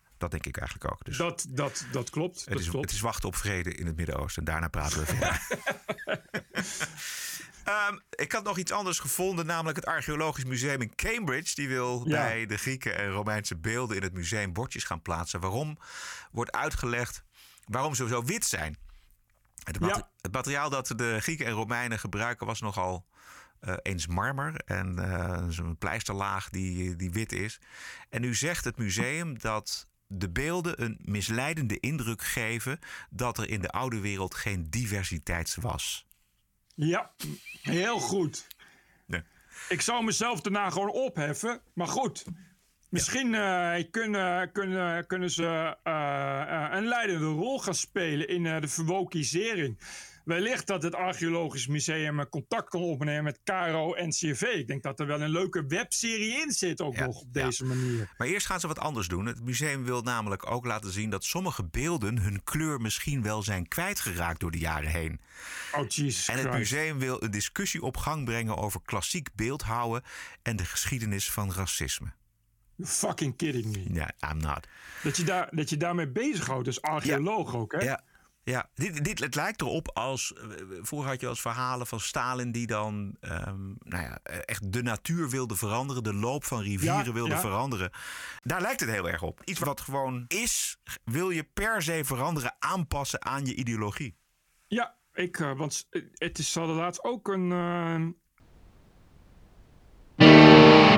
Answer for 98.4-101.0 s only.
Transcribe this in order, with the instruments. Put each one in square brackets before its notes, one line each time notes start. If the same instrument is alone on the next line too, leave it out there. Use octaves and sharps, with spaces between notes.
[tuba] D#2 [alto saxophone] D#3 [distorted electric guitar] G3 A3